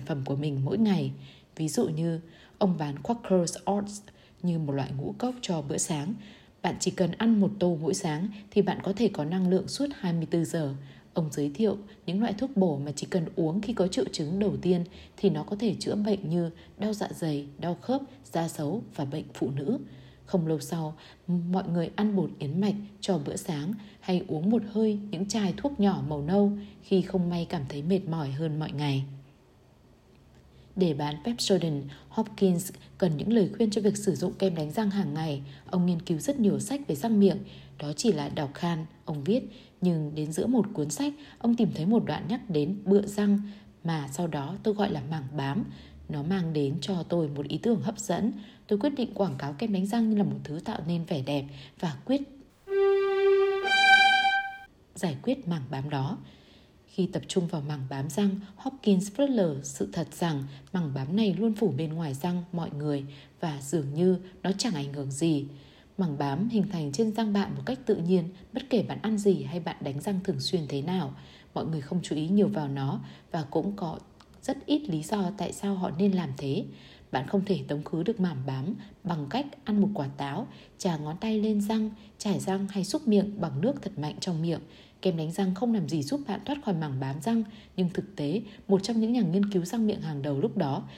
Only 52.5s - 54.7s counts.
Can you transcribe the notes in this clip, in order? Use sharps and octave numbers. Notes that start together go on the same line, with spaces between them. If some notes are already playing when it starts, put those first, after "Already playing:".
G4
G5